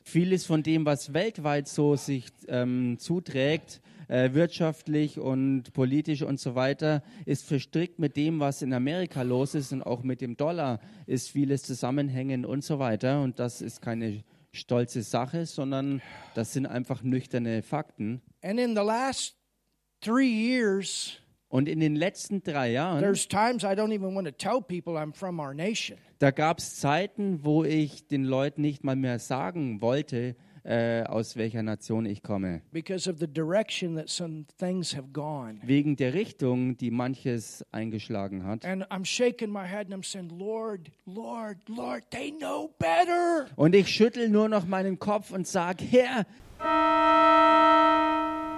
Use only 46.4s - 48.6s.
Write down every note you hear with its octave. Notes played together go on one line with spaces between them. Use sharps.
D#4 E5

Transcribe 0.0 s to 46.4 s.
vieles von dem, was weltweit so sich ähm, zuträgt, äh, wirtschaftlich und politisch und so weiter, ist verstrickt mit dem, was in Amerika los ist und auch mit dem Dollar ist vieles zusammenhängend und so weiter. Und das ist keine stolze Sache, sondern das sind einfach nüchterne Fakten. And in the last three years, Und in den letzten drei Jahren, there's times I don't even want to tell people I'm from our nation. da gab es Zeiten, wo ich den Leuten nicht mal mehr sagen wollte, äh, aus welcher Nation ich komme. because of the direction that some things have gone. Wegen der Richtung, die manches eingeschlagen hat. Saying, Lord, Lord, Lord. Und ich schüttel nur noch meinen Kopf und sag, Herr,